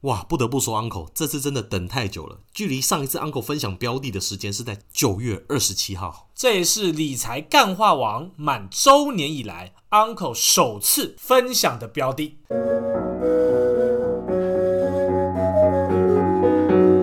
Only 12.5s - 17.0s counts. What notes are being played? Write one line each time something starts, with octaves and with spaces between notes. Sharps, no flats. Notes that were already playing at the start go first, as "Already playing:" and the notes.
Already playing: B2 A#3 C#5
A#3
B1
D#4 B4
B2
A#3
B1
F#3 C#5
F#3
F#2
F#2
F#2 E5
D#5
F#2
C#5
F#3 A#4
G#4
F#2
E4
B3 D#4
F#3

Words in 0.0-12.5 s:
哇，不得不说，Uncle 这次真的等太久了。距离上一次 Uncle 分享标的的时间是在九月二十七号。这也是理财干化王满周年以来 Uncle 首次分享的标的。